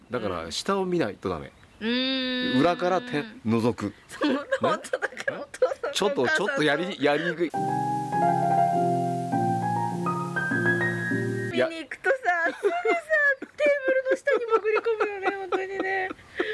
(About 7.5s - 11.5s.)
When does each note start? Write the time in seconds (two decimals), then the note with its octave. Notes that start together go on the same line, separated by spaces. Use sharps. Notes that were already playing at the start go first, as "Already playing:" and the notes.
7.54 C3 D#3 G3 G5
7.68 G#5
8.12 C#3 F3 G#5
8.22 F5
8.28 G5
8.43 F5
8.50 G5
8.57 F5
8.73 C3 F3
9.32 A#2 F3 G5
9.62 G#5
9.76 A#5
9.92 C#3 F3
10.06 D#6
10.36 G6
10.51 A#2 F3 G#6
10.66 G#6
10.81 A#6
11.11 A#2 G3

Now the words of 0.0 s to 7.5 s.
だから下を見ないとダメ、裏から手覗く。だからちょっとちょっとやりやりにくい。